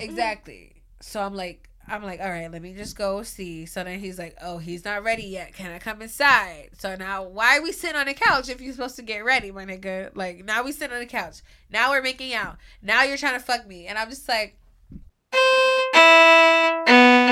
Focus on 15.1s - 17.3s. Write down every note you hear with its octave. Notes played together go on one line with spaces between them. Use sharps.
C5
E4
B3